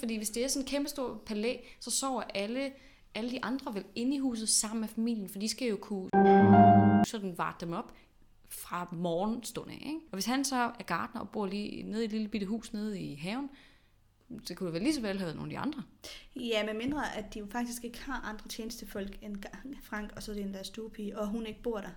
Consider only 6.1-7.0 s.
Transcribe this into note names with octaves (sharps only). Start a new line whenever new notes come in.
G3 G5
G#2
F5
G#2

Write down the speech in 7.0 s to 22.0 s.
sådan varte dem op fra morgenstund af, ikke? Og hvis han så er gartner og bor lige nede i et lille bitte hus nede i haven, så kunne det vel lige så vel have været nogle af de andre. Ja, med mindre, at de faktisk ikke har andre tjenestefolk end Frank, og så er det en der stuepige, og hun ikke bor der.